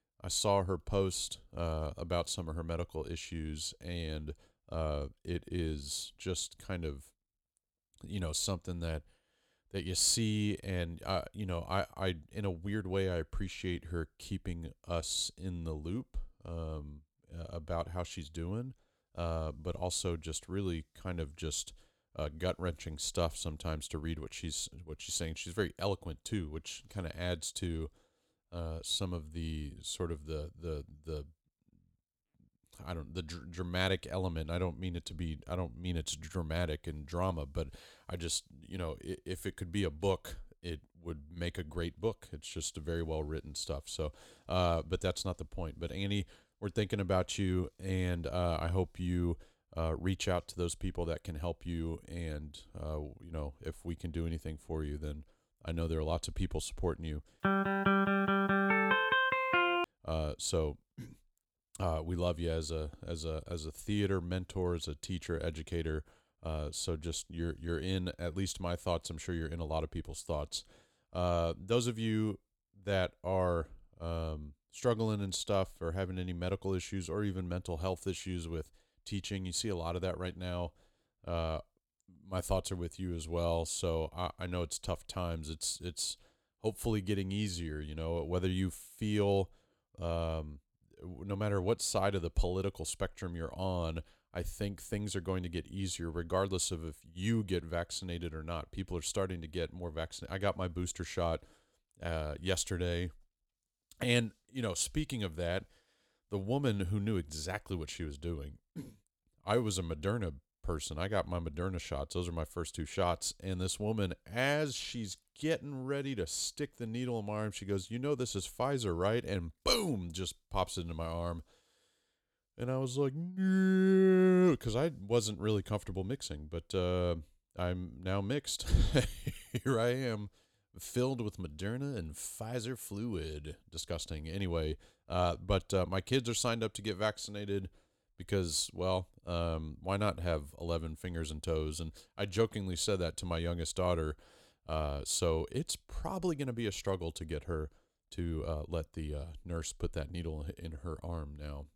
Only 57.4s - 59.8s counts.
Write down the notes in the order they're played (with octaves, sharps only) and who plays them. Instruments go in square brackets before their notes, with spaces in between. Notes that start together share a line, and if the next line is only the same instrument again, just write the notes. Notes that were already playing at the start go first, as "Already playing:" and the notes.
[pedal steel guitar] G3
G3
G3
G3
G3
G3
A4
C5
C5
C5
F4